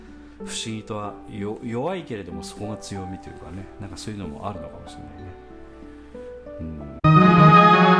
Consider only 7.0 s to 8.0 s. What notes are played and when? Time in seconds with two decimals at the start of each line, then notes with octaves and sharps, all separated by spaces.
7.04 D#3 D#5
7.16 F#3
7.21 G#3
7.28 F3
7.38 D#3 D#5
7.48 F3
7.56 G#4
7.74 F#3